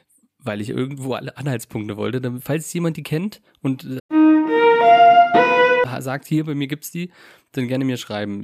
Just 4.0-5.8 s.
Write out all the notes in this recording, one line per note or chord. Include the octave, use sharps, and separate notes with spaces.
D#4
A#4
F5
B4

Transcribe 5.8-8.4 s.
sagt, hier, bei mir gibt's die, dann gerne mir schreiben.